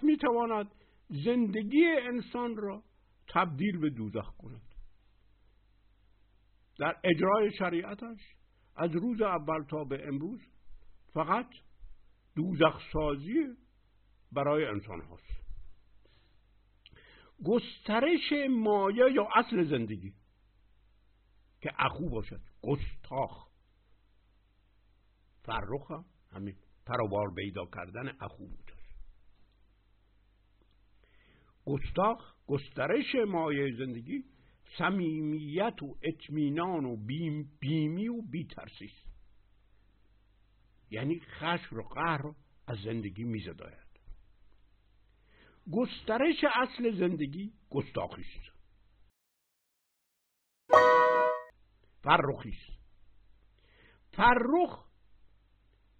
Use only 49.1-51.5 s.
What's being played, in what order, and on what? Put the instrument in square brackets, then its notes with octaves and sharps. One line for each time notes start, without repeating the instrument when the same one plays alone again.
[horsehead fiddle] B4 [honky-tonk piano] D#5 C#6 A#6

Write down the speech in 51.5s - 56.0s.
فرخی است. فرخ